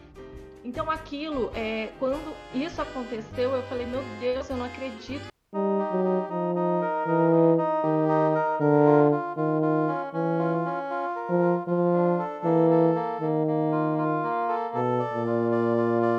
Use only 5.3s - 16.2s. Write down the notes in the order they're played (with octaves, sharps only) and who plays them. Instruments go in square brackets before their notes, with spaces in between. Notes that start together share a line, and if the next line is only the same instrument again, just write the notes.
[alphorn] G3 [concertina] D#4
[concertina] G4
[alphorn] F#3
[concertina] D#4
[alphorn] F3 [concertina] D#4
[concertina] D#4
A#4
[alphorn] E3 [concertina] D#4
[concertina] D#4
D#4
[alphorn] D#3 [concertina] G4
[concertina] D#4
A#4
[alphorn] D3 [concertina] A#4
[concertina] F4
F4
[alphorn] D#3 [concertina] F4
[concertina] F4
C#4
[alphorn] E3 [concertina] C#4
[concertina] F4
C#4
F4
A#4
[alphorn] F3
[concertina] F4
[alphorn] F3 [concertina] F4
[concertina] D4
A4
[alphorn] E3 [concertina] A#3
[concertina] A4
A#3
[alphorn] D#3 [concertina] A#3
[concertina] A#3
F4
F4
A#3
A4
[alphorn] B2 [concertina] A4
[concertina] D5
[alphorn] A#2
[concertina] F4
D5
F4
D5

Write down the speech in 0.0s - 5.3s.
Então aquilo, é, quando isso aconteceu, eu falei, meu Deus, eu não acredito